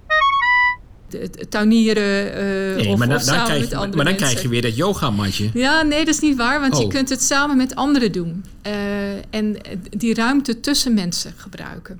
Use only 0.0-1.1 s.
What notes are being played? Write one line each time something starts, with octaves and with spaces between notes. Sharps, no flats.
D#5
C#6
C#6
B5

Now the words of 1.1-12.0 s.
tuinieren uh, nee, of, maar, dan, of dan krijg, maar, maar dan krijg je weer dat yogamatje. Ja, nee, dat is niet waar, want oh. je kunt het samen met anderen doen. Uh, en die ruimte tussen mensen gebruiken.